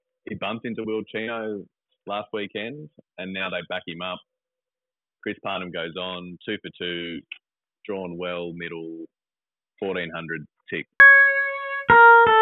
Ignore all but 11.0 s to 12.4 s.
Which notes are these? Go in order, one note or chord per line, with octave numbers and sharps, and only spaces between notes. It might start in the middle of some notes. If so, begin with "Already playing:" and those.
Already playing: C#5
A#4
A4